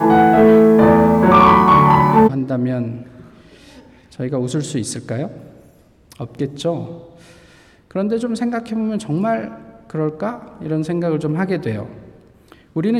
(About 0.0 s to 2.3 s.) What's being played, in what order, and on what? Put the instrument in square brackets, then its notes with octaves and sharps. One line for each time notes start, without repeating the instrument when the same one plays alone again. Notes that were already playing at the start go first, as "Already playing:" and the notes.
Already playing: [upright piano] E3 A3 G#5 A5
F#5
A3 E5
E2 D5
F#3 C#5
D6
C#6
B5
D3 C#6
A5
B5
A3 A5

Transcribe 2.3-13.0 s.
한다면 저희가 웃을 수 있을까요? 없겠죠. 그런데 좀 생각해 보면 정말 그럴까? 이런 생각을 좀 하게 돼요. 우리는